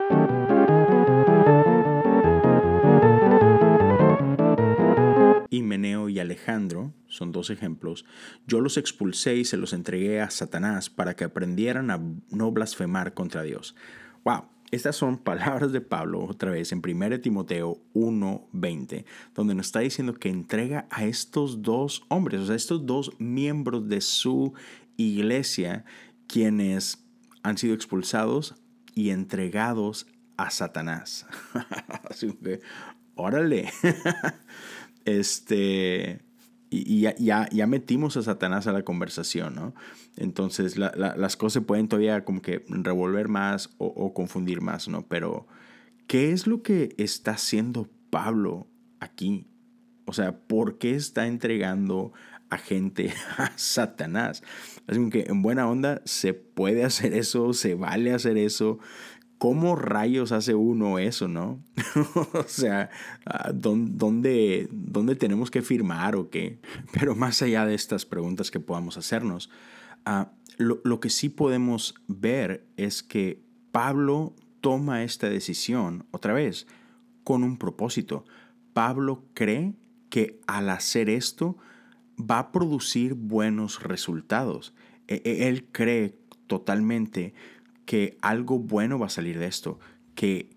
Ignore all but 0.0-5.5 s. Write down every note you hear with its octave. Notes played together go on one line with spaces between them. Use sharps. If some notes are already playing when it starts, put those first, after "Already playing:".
Already playing: G4
D#3 F#3 A3 C#4
B2
G#3 C#4 F4
G4
D#3 G#4
F#3 B3
C3
E3 G3
D3 A4
F3 A#3
D3
G3 A#3 C#4
E2 G#4
C3 F3 A#3 D#4
F2
D3 F#3 A#3
A#2 A4
G3 B3
A4
A2 G#4
E3 A3
G2 A4
B4
D#3 F#3 A3 C5
C#5
C#3
E3 A3 D4
A2 A#4
F3 G#3 B3 E4
B2 G#4
G#3 C4